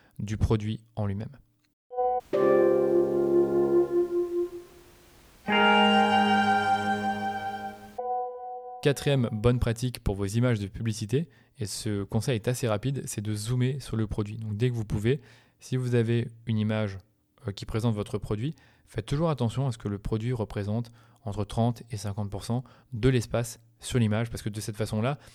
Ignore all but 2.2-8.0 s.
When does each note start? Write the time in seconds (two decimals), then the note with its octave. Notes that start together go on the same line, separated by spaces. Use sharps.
2.33 C#2 F4 G4 C5 D5
5.48 G#2 G#3 G#4 A#4 G5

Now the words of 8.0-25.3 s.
Quatrième bonne pratique pour vos images de publicité, et ce conseil est assez rapide, c'est de zoomer sur le produit. Donc dès que vous pouvez, si vous avez une image qui présente votre produit, faites toujours attention à ce que le produit représente entre 30 et 50% de l'espace sur l'image, parce que de cette façon-là,